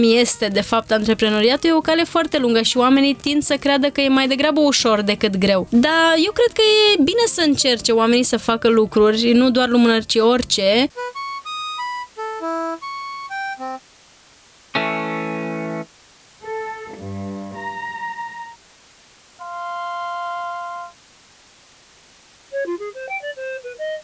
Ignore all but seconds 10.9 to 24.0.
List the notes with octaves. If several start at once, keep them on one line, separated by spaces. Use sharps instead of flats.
B4
C#6
D#6
B5
A4
E4
C#6
G5
C4
E3 A3 C#4
A4
G2
A#5
F5 C6
C#5
F4
G#4
C5
G5
D5
C5
B4
D#5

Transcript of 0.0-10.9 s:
este de fapt antreprenoriatul, e o cale foarte lungă și oamenii tind să creadă că e mai degrabă ușor decât greu. Dar eu cred că e bine să încerce oamenii să facă lucruri, nu doar lumânări, ci orice.